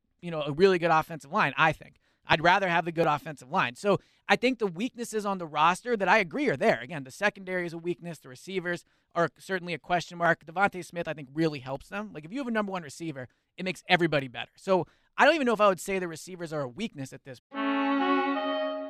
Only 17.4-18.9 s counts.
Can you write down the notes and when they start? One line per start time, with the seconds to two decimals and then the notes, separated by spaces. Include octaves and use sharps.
17.55 A3 C#4
18.00 F#4
18.36 D#5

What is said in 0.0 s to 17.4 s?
you know a really good offensive line? I think I'd rather have the good offensive line. So I think the weaknesses on the roster that I agree are there. Again, the secondary is a weakness. The receivers are certainly a question mark. DeVonta Smith, I think, really helps them. Like if you have a number one receiver, it makes everybody better. So I don't even know if I would say the receivers are a weakness at this